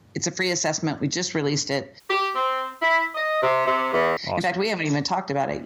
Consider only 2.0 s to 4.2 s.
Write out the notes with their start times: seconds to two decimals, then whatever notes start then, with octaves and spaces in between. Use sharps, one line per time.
2.10 G4
2.35 C4
2.81 E4
3.15 D#5
3.42 C3
3.66 C3
3.93 E2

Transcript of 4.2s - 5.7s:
Awesome. In fact, we haven't even talked about it.